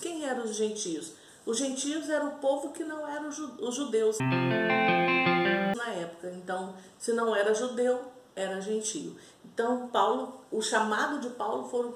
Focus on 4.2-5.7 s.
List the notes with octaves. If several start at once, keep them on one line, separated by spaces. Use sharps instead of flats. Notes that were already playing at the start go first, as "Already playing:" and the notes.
Already playing: C3
F3
A3
C4
F3
C4
F3
G3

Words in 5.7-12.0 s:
na época. Então, se não era judeu, era gentio. Então, Paulo, o chamado de Paulo foi,